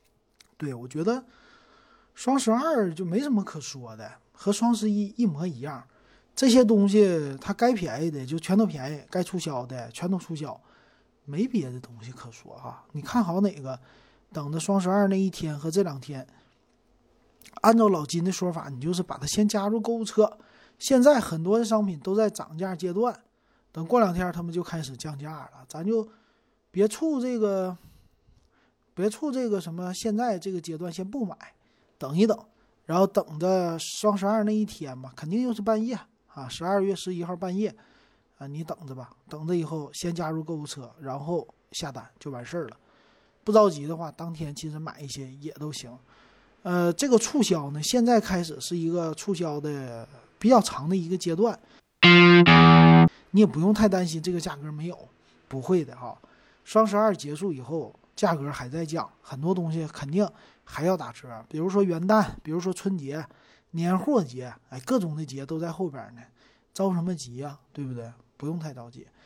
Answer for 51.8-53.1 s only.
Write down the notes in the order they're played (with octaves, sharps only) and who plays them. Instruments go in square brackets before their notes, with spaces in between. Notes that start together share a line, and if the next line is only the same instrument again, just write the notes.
[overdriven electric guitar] F3
E2